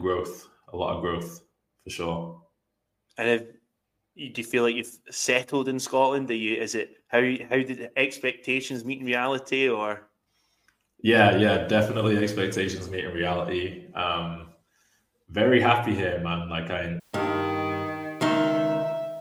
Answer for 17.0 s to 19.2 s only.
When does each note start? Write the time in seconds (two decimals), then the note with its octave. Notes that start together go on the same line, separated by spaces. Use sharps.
17.14 G2 D#3
18.21 C#2 D#3 D#4 E5